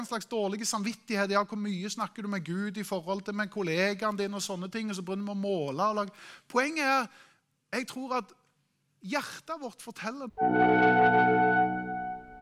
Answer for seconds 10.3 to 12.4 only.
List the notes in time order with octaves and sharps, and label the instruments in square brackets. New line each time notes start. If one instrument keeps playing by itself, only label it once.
[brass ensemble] B1 A4 F5 F#5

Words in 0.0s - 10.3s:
en slags dårlig samvittighet. Ja, hvor mye snakker du med Gud i forhold til med kollegaen din? og sånne ting, og så begynner vi å måle. og lage. Poenget er jeg tror at Hjertet vårt forteller